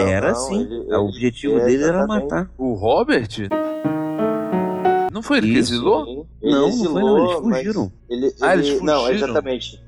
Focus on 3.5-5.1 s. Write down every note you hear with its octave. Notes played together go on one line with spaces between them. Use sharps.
D#4
D#3
A3
F#3
F#4